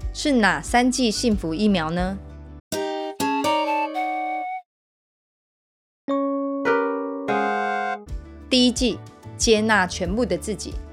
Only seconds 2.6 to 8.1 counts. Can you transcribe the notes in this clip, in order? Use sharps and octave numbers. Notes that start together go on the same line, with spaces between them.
D#4 G4
C#4 G#4 A5
D#4 C#5 D5 A#5
A5
F#5
C#4 C#5 C#6
G4 A#4 B4
G#3 C5 F5 F#5